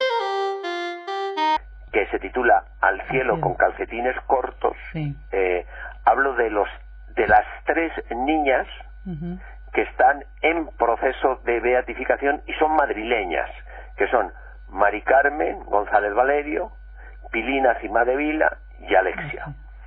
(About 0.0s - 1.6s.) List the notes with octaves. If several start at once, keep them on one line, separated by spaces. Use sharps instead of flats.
C5
A#4
G4
F4
G4
D#4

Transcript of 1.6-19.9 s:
que se titula Al cielo con calcetines cortos, eh, hablo de los de las tres niñas que están en proceso de beatificación y son madrileñas, que son Mari Carmen González Valerio, Pilina Cima de Vila y Alexia.